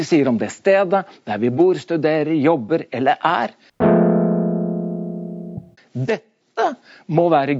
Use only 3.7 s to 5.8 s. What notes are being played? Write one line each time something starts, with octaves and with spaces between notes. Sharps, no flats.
F3 G#3 A3 B3